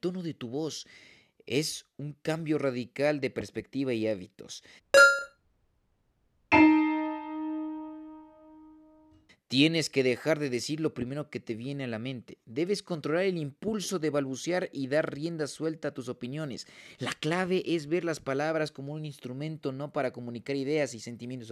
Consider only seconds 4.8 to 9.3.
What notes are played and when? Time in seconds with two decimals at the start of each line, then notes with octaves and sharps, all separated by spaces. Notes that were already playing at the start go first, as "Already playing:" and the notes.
4.94 C#5 F6
6.52 D#4 A5 C7 D7 E7